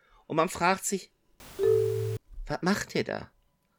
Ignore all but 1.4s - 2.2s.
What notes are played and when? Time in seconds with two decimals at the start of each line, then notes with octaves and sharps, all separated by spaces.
1.59 G4
1.63 A2 A4
1.94 A2